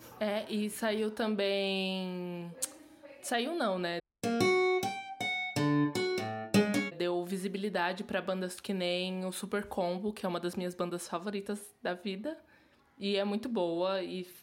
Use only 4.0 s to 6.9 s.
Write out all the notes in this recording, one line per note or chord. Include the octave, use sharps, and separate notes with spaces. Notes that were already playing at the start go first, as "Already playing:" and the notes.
A#3
F#4
G5
F#5
D3
F#4
A2
G#3
C#4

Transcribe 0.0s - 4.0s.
É, e saiu também. Saiu não, né?